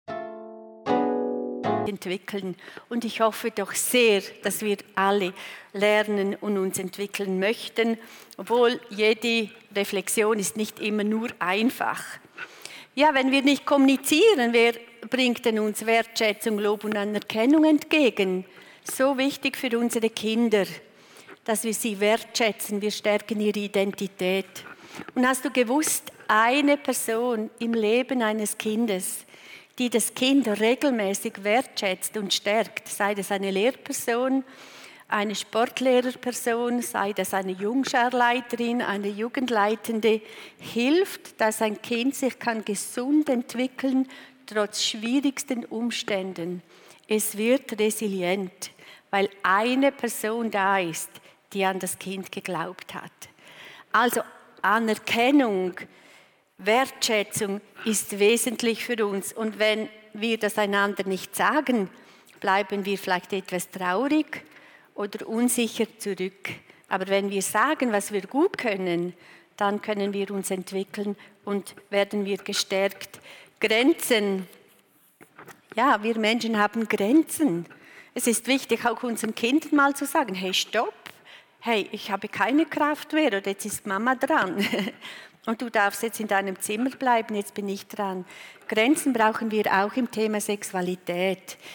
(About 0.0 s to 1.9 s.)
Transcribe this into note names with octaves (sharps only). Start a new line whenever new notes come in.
A3 F4 A4
F#3 B3 D4 G#4 C#5
A2 F#3 A3 F4 G#4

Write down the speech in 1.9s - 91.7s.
entwickeln. Und ich hoffe doch sehr, dass wir alle lernen und uns entwickeln möchten, obwohl jede Reflexion ist nicht immer nur einfach. Ja, wenn wir nicht kommunizieren, wer bringt denn uns Wertschätzung, Lob und Anerkennung entgegen? So wichtig für unsere Kinder, dass wir sie wertschätzen, wir stärken ihre Identität. Und hast du gewusst, eine Person im Leben eines Kindes, die das Kind regelmäßig wertschätzt und stärkt, sei das eine Lehrperson, eine Sportlehrerperson, sei das eine Jungscharleiterin, eine Jugendleitende, hilft, dass ein Kind sich kann gesund entwickeln trotz schwierigsten Umständen. Es wird resilient, weil eine Person da ist, die an das Kind geglaubt hat. Also Anerkennung, Wertschätzung ist wesentlich für uns. Und wenn wir das einander nicht sagen, bleiben wir vielleicht etwas traurig oder unsicher zurück. Aber wenn wir sagen, was wir gut können, dann können wir uns entwickeln und werden wir gestärkt. Grenzen. Ja, wir Menschen haben Grenzen. Es ist wichtig, auch unseren Kindern mal zu sagen, hey, stopp, hey, ich habe keine Kraft mehr oder jetzt ist Mama dran. Und du darfst jetzt in deinem Zimmer bleiben, jetzt bin ich dran. Grenzen brauchen wir auch im Thema Sexualität.